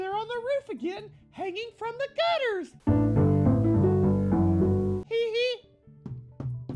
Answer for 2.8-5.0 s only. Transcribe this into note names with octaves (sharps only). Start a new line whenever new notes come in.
A1 D4
G2 D3
A1 C4
E4
G2 D3
F#4
G1
F#2 E3
G1 F#4